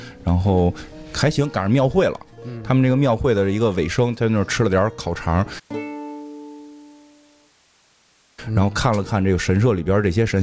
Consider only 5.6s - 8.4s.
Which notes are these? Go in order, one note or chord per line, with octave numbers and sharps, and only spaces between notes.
D4 A4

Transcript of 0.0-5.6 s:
然后还行，赶上庙会了。嗯他们这个庙会的一个尾声，在那儿吃了点儿烤肠，